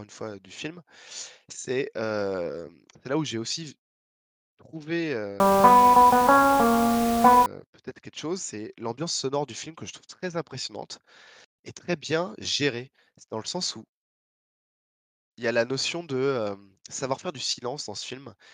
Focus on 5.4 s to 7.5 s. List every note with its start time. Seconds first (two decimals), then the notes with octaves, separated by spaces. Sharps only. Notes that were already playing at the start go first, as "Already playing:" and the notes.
Already playing: G3
5.64 B3
5.96 B3
6.12 B3
6.29 C#4
6.60 A#3
7.24 B3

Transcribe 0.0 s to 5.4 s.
une fois, du film. C'est là où j'ai aussi trouver